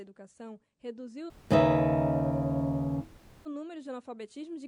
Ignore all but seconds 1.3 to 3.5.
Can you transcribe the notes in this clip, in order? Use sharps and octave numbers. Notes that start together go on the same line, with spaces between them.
D#2 C#3 C#4 D#4 B4 E5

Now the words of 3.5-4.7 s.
o número de analfabetismo de